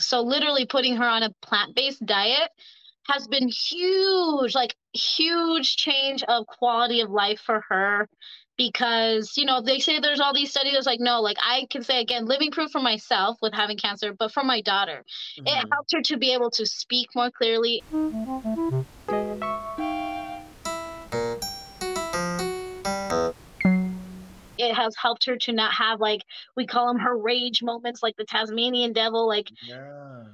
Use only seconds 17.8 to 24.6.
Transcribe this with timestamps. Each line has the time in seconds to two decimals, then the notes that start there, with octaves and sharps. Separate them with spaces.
17.92 D#4
18.13 A3
18.26 C4
18.44 A3
18.56 E4
18.71 C3
19.08 G#3 F#4 G#4 B4 D#5
19.42 E5 C#6
19.78 D#4 F5 G5
20.66 E4
21.12 A#2
21.42 G5
21.81 F#4
21.96 E4
22.13 F3
22.39 F#4
22.85 G3
23.10 E2
23.61 F#3 C7